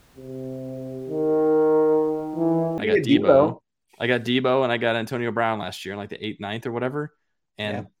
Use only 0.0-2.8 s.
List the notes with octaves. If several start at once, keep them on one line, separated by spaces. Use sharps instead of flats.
C3
D#3
E3